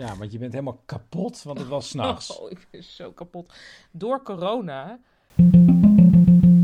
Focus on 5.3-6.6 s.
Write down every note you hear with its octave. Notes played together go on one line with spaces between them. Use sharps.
F3
F3
C4
G#3
F3
F3
F3
F3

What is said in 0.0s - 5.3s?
Ja, want je bent helemaal kapot, want het was s'nachts. Oh, ik ben zo kapot. Door corona